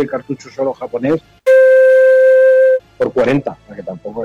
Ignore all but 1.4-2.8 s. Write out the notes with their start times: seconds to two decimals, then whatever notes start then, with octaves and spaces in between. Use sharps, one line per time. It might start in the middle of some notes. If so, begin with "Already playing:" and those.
1.47 C5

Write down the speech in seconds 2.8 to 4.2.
por 40, o sea que tampoco